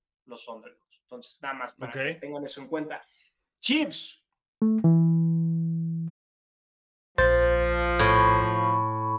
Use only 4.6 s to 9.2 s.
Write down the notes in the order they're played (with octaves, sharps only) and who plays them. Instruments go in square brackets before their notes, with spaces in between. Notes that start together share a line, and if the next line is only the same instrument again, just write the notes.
[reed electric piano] A3
E3
[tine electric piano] A#1 C5 A6 [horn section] F3
[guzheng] A2 [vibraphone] B5 C#6